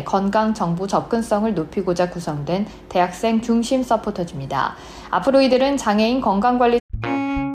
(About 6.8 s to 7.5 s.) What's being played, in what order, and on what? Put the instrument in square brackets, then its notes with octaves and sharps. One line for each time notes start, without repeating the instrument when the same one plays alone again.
[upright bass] A2
[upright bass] A#2 [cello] C#4
[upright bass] C#3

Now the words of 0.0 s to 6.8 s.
건강 정보 접근성을 높이고자 구성된 대학생 중심 서포터즈입니다. 앞으로 이들은 장애인 건강관리